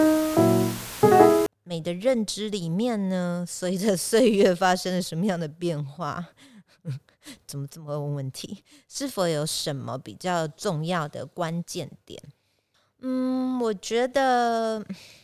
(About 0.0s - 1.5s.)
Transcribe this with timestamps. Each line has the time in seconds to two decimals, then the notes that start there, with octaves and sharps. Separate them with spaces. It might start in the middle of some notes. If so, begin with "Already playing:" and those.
Already playing: D#4
0.37 A#2 F#3 E4
1.03 B2 G#3 G#4
1.11 F#4
1.19 E4 G#4